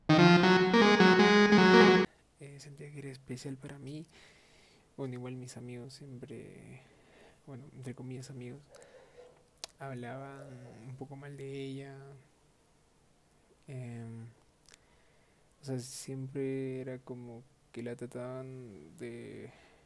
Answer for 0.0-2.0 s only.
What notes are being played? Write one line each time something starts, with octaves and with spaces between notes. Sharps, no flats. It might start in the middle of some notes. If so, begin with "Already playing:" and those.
D#3
F3
F#3
A#3
G#3
F#3
G#3
G#3
F#3
A#3
G#3
F#3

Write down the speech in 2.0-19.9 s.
sentía que era especial para mí bueno, igual mis amigos siempre, bueno, entre comillas amigos, hablaban un poco mal de ella. Em, o sea, siempre era como que la trataban de,